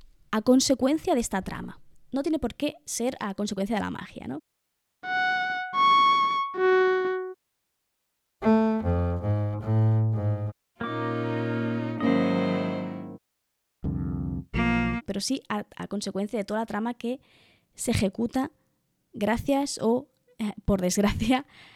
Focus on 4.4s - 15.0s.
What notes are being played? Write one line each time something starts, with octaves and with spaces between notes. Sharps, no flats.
F#5
C#6
F#4
A3
F2
G#2
A2
G#2
A#2 A#3 C#4 D#4 F4 D6
G#2 D#3 F#3 A#3 C#4 E4 C5 D#5
C2 F2 D3
B1 F3 A#3